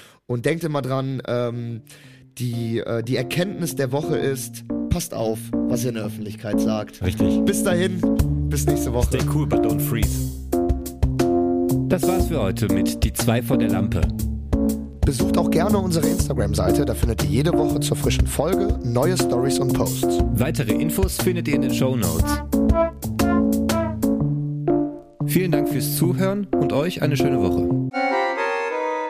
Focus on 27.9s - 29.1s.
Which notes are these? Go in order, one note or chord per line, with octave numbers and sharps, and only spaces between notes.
C4 C#4 F#5 F6
F4 G4 C5 A#5 B5
A#4 C#5 A5 C6 D#6
D#4 B4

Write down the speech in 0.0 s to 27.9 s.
Und denkt immer dran, ähm, die, äh, die Erkenntnis der Woche ist, passt auf, was ihr in der Öffentlichkeit sagt. Richtig. Bis dahin, bis nächste Woche. Stay cool, but don't freeze. Das war's für heute mit Die zwei vor der Lampe. Besucht auch gerne unsere Instagram-Seite, da findet ihr jede Woche zur frischen Folge neue Stories und Posts. Weitere Infos findet ihr in den Show Notes. Vielen Dank fürs Zuhören und euch eine schöne Woche.